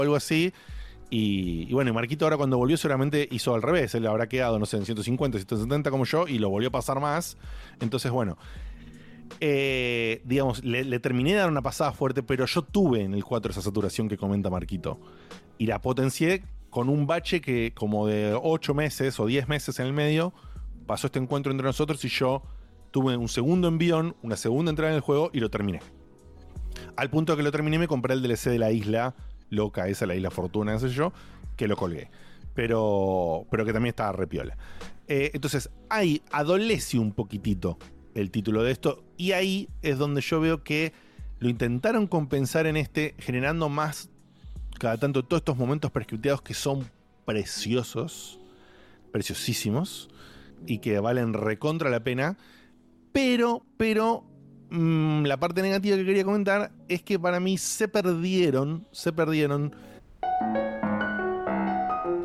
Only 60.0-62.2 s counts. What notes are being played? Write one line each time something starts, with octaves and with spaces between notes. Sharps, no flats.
F#5
A2
C#5
G#2
F#6
F#4
C2
F#5
D#6
F3